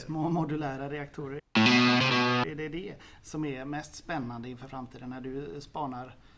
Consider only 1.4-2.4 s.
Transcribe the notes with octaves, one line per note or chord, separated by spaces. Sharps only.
A2
B2
C3
B2